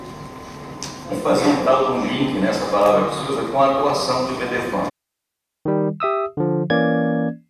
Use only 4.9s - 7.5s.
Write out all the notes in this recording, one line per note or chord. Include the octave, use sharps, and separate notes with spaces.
D#3 G3
G4 E5 D#6 E6
D3 F3
E3 A#3 C#4 D5 G#6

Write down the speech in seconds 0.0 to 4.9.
Vamos fazer um tal de um link nessa palavra que se usa com a atuação de Bedefan.